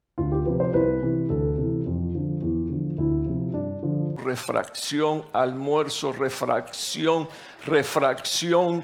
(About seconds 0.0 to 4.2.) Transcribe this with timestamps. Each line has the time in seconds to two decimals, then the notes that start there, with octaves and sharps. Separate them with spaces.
0.18 D2 F4
0.32 G4
0.46 C3 F3 B4
0.60 C5
0.74 C2 B4
1.03 C3 E3
1.30 D2 A4
1.58 C3 E3
1.86 F2 F4
2.15 D3 F3
2.42 E2
2.69 D3 F3
2.98 D2 E4
3.26 C3 F3
3.53 G2 D4
3.83 D3 F3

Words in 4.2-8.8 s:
refracción, almuerzo, refracción, refracción,